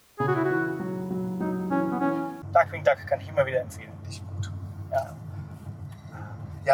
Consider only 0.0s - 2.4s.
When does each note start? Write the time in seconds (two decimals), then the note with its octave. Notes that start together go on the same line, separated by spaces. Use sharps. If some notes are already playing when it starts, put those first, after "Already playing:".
0.19 C#3 G#4
0.28 F#4
0.35 E4
0.44 F#4
0.51 E3
0.80 F#3
1.11 F#3
1.40 F#3 D#4
1.71 E3 C#4
1.91 B3
2.00 E3 C#4